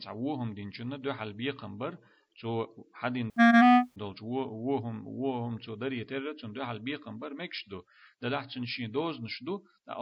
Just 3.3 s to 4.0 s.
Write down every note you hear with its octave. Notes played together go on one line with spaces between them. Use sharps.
A#3
A#3
B3